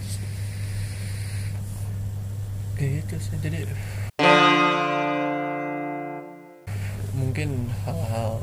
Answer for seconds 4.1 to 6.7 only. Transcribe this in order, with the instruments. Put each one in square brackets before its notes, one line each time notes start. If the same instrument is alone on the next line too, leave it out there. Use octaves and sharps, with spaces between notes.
[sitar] D3 F3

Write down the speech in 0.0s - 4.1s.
itu sih kayak gitu sih jadi